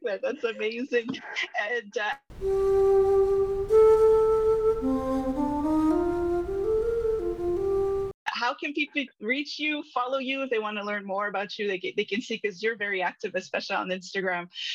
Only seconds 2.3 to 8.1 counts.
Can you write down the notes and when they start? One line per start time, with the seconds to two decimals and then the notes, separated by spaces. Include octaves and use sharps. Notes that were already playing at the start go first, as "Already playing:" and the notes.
2.41 G4
3.70 A4
3.98 A4
4.81 C4
5.36 D4
5.62 D#4
5.91 F4
6.47 G4
6.64 A4
6.82 A#4
7.01 A4
7.19 F4
7.37 F4
7.57 G4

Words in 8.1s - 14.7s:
how can people reach you, follow you if they want to learn more about you? They, they can see because you're very active, especially on Instagram,